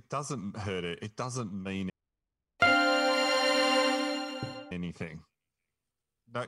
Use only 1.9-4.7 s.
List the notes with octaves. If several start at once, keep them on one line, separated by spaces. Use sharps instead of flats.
C4 D4 F5 F6